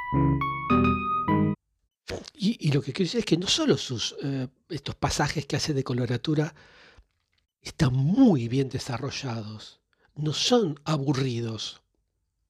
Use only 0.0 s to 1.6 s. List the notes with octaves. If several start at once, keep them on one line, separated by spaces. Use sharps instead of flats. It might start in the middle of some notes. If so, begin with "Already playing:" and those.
Already playing: B5
C#2 C#3 E3
C#6
E2 B2 G3 D#6
D#6
G2 D#3 G#3 B5